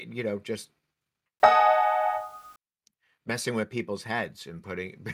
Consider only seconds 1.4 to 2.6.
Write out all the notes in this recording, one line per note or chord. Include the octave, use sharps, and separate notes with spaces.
D#5 F#5 G#5 A5 D#6